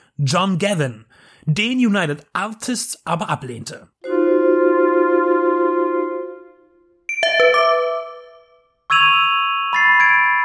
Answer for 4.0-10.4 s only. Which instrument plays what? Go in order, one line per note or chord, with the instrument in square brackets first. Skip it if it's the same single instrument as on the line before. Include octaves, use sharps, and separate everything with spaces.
[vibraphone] D#4 F#4 C5 [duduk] F4
[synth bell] D7
E5
B4
D6
[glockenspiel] C#6 E6 G#6 D#7 F7 F#7
B5 A6 C7
G#6 D7